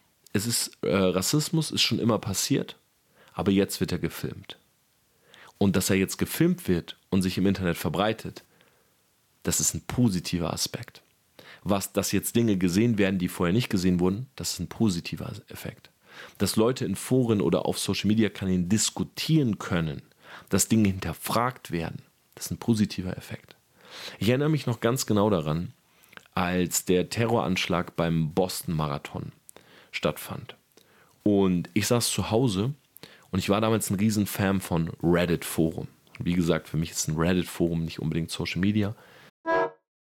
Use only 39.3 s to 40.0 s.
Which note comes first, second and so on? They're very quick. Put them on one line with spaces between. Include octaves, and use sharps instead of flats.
E4 F#3 D#3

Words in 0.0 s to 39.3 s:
es ist äh, Rassismus ist schon immer passiert, aber jetzt wird er gefilmt. Und dass er jetzt gefilmt wird und sich im Internet verbreitet, das ist ein positiver Aspekt. Was, dass jetzt Dinge gesehen werden, die vorher nicht gesehen wurden, das ist ein positiver Effekt. Dass Leute in Foren oder auf Social Media Kanälen diskutieren können, dass Dinge hinterfragt werden, das ist ein positiver Effekt. Ich erinnere mich noch ganz genau daran, als der Terroranschlag beim Boston Marathon stattfand. Und ich saß zu Hause und ich war damals ein Riesenfan von Reddit Forum. Wie gesagt, für mich ist ein Reddit Forum nicht unbedingt Social Media,